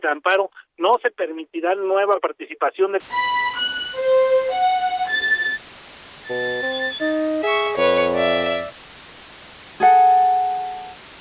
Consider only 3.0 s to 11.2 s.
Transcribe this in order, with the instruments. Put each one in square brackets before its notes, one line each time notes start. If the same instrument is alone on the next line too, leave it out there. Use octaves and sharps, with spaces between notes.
[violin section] B5
F#6
C5
F#5
A6
[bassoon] B2 [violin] A6
[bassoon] C4
D#4
[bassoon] G#4 [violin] E5 C#6
[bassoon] F2 [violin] B4 C#5
[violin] D5 E5
[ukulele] G#4 A4 F#5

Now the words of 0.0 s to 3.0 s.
de amparo. No se permitirá nueva participación de